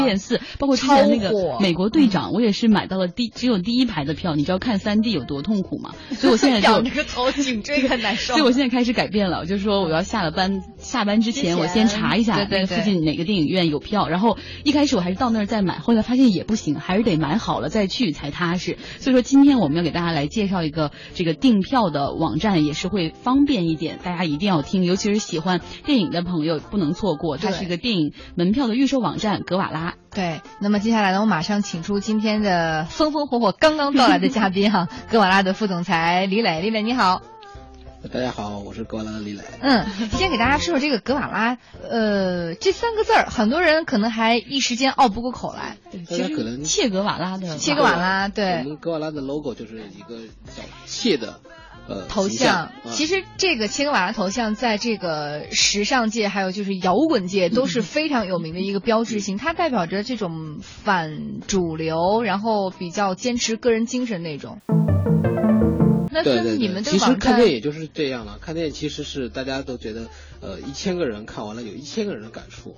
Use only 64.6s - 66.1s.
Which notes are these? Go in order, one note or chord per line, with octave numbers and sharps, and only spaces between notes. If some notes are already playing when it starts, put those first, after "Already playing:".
E3 A3
G2 D5
E3 A3 A#4
A#2 C5
E5
A3
D5
E2 A#4
D3 F3 A3